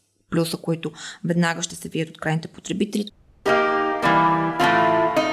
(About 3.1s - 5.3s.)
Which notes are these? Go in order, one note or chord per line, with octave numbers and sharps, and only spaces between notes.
A#3 D#4 G4 A#4
E3 G3 A#3
A2 E3 A3 C4 F4
D#4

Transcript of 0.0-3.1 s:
плюса, които веднага ще се видят от крайните потребители.